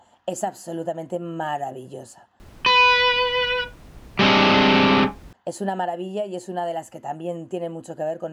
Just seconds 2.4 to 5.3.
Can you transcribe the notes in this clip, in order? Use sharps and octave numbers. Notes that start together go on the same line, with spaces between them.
B4
G3 G#3 C4 D4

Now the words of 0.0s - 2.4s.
Es absolutamente maravillosa.